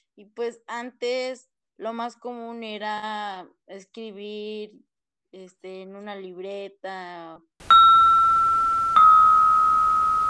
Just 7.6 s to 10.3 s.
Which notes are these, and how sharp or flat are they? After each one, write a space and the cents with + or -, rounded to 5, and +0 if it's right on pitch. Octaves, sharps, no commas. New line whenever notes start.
E6 +30
D#6 +35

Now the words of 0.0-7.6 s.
y pues antes lo más común era escribir este en una libreta.